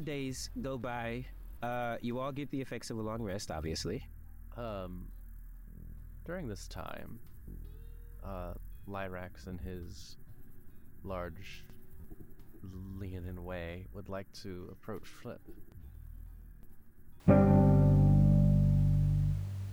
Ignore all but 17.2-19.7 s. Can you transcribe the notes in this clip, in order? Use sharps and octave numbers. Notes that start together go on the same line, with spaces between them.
G1 G3 C4 D4